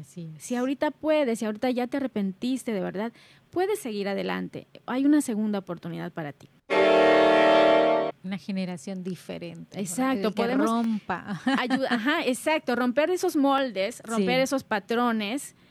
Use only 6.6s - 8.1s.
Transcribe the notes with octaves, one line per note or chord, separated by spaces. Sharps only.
D#3 G3 A3 A#3 C#4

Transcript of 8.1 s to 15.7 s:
Una generación diferente. Exacto, podemos rompa. ajá, exacto, romper esos moldes, romper esos patrones